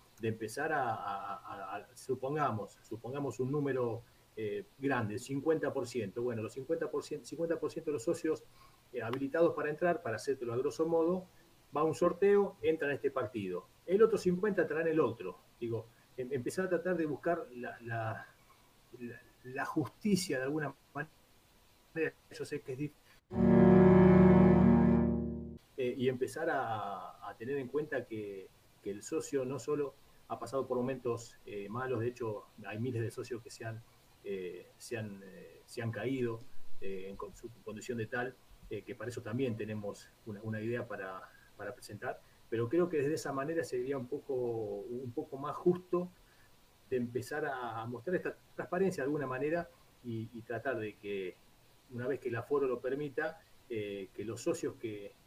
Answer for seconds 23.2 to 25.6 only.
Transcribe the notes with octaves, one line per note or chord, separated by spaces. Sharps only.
D#2 A#2 F#3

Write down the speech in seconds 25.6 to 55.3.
eh, y empezar a, tener en cuenta que, el socio no solo ha pasado por momentos eh, malos, de hecho hay miles de socios que se han, eh, se han, se han caído en su condición de tal, que para eso también tenemos una, idea para, presentar, pero creo que desde esa manera sería un poco, un poco más justo de empezar a mostrar esta transparencia de alguna manera y, tratar de que una vez que el aforo lo permita, eh, que los socios que,